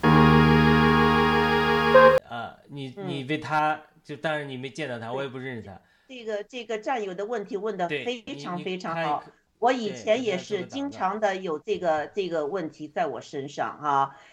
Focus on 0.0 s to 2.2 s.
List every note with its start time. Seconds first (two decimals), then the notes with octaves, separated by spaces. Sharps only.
0.03 D#2 A#3 G#4
1.94 C5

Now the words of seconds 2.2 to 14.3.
啊，你嗯你为他，就当然你没见到他，我也不认识他。这个这个战友的问题问的，非常你你非常好。我以前也是经常的有这个这个问题在我身上哈、